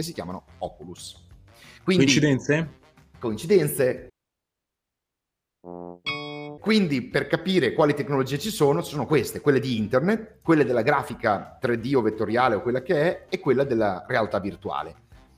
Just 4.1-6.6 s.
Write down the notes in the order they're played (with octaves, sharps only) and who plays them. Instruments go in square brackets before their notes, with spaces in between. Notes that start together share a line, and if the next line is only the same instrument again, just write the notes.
[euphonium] F2
[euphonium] D3 [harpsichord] C#6 D#6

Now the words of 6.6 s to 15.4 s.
Quindi per capire quali tecnologie ci sono, ci sono queste, quelle di internet, quelle della grafica 3D o vettoriale o quella che è, e quella della realtà virtuale.